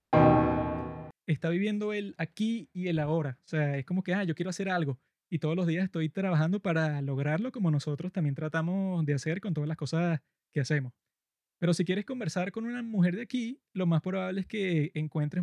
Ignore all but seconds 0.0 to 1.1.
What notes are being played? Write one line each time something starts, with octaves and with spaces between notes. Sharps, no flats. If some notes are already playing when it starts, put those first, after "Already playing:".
A1 D#2 B2 G5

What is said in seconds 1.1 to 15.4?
está viviendo el aquí y el ahora. O sea, es como que, ah, yo quiero hacer algo y todos los días estoy trabajando para lograrlo como nosotros también tratamos de hacer con todas las cosas que hacemos. Pero si quieres conversar con una mujer de aquí, lo más probable es que encuentres